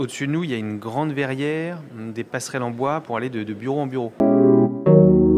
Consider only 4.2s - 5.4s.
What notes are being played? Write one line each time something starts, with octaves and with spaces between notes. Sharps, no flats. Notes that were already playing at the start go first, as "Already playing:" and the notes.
Already playing: B2 G#3 C#4 E4 G4
D#2 D#3 F#3